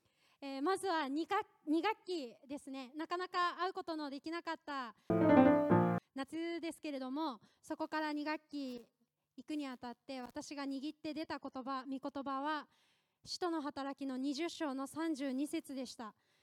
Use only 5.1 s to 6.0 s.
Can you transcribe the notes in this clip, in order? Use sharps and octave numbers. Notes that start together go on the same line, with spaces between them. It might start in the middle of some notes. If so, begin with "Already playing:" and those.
Already playing: A2 F3
D#4
D4
C4
D4
A#2 F3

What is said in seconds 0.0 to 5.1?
えーまずは 2, 学2学期ですね。なかなか会うことのできなかった